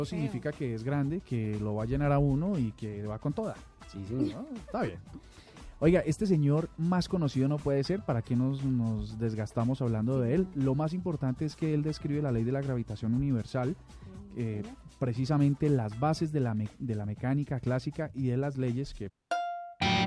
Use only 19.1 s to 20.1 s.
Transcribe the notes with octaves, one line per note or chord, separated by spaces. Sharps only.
F5
F2 A2 F#3 G3 D5 G5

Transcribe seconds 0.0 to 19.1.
significa que es grande, que lo va a llenar a uno y que va con toda. Sí, señor. Ah, está bien. Oiga, este señor más conocido no puede ser, ¿para qué nos, desgastamos hablando de él? Lo más importante es que él describe la ley de la gravitación universal, eh, precisamente las bases de la, me, de la mecánica clásica y de las leyes, que